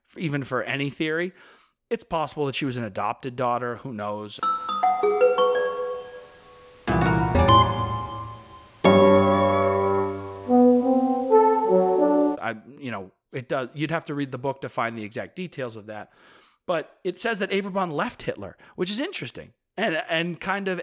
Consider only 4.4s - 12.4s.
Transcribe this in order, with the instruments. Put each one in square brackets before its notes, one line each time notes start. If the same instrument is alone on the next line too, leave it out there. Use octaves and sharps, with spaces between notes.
[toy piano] E6
D#6
F#5
G#4
B4
C#6
D5
[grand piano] C2 E3 [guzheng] A#2 B3
[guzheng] F#4 A#4
[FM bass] E2 [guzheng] G3 D5 [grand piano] C#5 G#5
[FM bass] A2 [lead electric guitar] C6
[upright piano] G2 [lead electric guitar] C#5
[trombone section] B3
C4
A4
F#3
D4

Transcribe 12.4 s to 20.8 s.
I, you know, it does. You'd have to read the book to find the exact details of that. But it says that Ava Braun left Hitler, which is interesting and and kind of